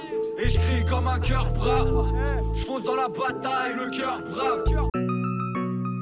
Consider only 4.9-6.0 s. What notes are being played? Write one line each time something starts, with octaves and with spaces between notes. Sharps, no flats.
B2 F#3 E6
D#6
E6
D#6
B2 F#3 C#6
D#6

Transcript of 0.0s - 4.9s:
et je crie comme un cœur brave. Je fonce dans la bataille, le cœur brave.